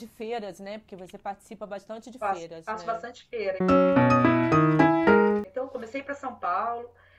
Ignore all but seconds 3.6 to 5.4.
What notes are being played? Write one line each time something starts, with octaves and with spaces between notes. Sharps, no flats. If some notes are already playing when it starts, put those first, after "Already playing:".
Already playing: F#3
C#4 E6
B2
D#6
E4
D#3 D#6
E4 G#5
G#3 A#4